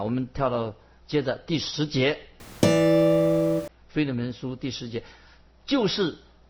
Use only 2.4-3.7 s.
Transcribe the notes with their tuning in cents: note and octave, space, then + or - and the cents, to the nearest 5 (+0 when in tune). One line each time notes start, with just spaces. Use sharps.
E3 -10 D5 +0